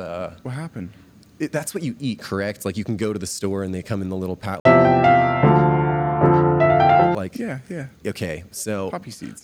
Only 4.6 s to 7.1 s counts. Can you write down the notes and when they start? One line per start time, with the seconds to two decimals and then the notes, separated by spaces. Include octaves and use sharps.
4.65 E2 C3 F3 E5
4.85 G5
5.04 F5
5.43 D2 D3 F3
6.21 F2 D3 F3
6.60 E5
6.70 F5
6.80 G5
6.89 F5
6.99 F3